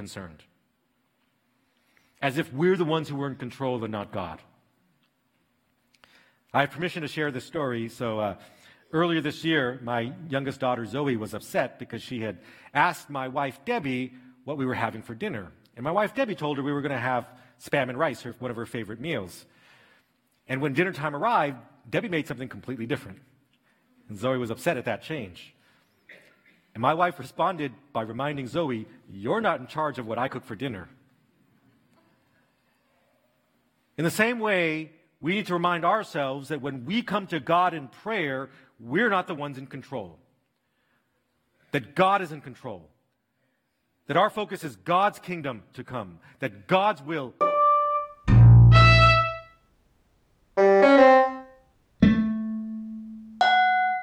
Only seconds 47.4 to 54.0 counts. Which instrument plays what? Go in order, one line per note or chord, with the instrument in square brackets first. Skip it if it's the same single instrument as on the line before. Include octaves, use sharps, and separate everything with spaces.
[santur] D5
[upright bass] A#1 D#4
[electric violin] E5
[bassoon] G3
C#4
C4
[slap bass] A3
[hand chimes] F#5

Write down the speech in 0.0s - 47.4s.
concerned. As if we're the ones who are in control and not God. I have permission to share this story. So, uh, earlier this year, my youngest daughter Zoe was upset because she had asked my wife Debbie what we were having for dinner. And my wife Debbie told her we were going to have spam and rice, her, one of her favorite meals. And when dinner time arrived, Debbie made something completely different. And Zoe was upset at that change. And my wife responded by reminding Zoe, You're not in charge of what I cook for dinner. In the same way, we need to remind ourselves that when we come to God in prayer, we're not the ones in control. That God is in control. That our focus is God's kingdom to come. That God's will